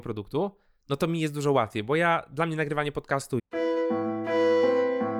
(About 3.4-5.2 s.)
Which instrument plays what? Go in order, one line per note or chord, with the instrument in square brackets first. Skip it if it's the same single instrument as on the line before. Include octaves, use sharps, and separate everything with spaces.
[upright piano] E4 [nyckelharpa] B4
[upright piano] A2
[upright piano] E4 [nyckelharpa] B4
[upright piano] C4
A2